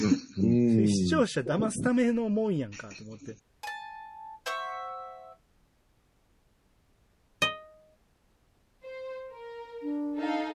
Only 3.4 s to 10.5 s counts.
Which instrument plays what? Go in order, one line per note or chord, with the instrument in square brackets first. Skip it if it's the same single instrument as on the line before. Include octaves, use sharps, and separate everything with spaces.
[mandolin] G#5 A5
C5 E5 F#5 C#6
[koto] D#5
[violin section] C5
A#4
[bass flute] D4
[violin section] D#4 A4 F5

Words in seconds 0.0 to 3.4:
うん。視聴者騙すためのもんやんかと思って。